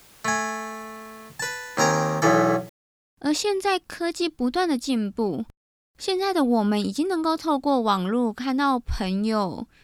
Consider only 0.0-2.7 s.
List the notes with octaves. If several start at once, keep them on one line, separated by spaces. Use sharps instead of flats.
A3 G#5
B4 A5
D#2 C4 A#4 G#5 A#5
B1 E2 E3 A4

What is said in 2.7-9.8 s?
而现在科技不断的进步，现在的我们已经能够透过网络看到朋友、